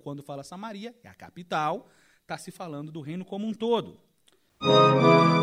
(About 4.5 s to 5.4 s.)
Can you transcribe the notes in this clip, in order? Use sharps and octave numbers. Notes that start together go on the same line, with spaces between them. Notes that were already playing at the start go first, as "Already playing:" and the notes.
C#3 E3 G#3 C4 D#4 D#6
E3 G#3 B3 E4 D6